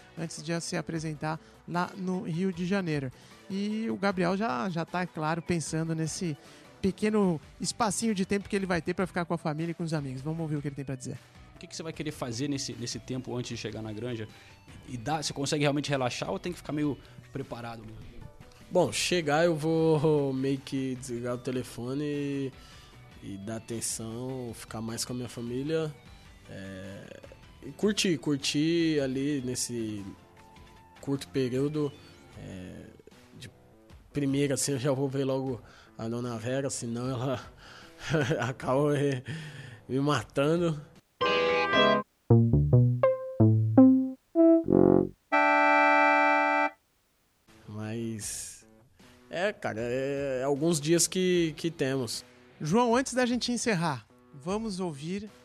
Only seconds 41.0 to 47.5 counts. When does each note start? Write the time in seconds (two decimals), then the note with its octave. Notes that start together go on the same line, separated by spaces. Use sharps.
41.22 E2 G4 B4 G#5 C6
41.49 C#7
41.73 C#3 G#3 B3 E5 C6
42.30 A#2
42.53 D2
42.73 B2
43.03 C5
43.40 A2
43.78 C4
44.36 E4
44.67 F#1
45.32 D4 E5 G5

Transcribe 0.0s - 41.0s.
antes de se apresentar lá no Rio de Janeiro. E o Gabriel já, já tá, claro, pensando nesse pequeno espacinho de tempo que ele vai ter para ficar com a família e com os amigos. Vamos ouvir o que ele tem para dizer. O que, que você vai querer fazer nesse, nesse tempo antes de chegar na granja? E dá, você consegue realmente relaxar ou tem que ficar meio preparado mesmo? Bom, chegar eu vou meio que desligar o telefone e, e dar atenção, ficar mais com a minha família. É, e curtir, curtir ali nesse curto período. É, de primeira, assim, eu já vou ver logo a dona Vera, senão ela acaba me matando.